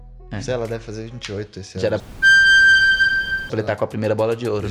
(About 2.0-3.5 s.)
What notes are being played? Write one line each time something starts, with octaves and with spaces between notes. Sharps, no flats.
G6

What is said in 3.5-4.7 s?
pra ele sei lá. estar com a primeira bola de ouro. né?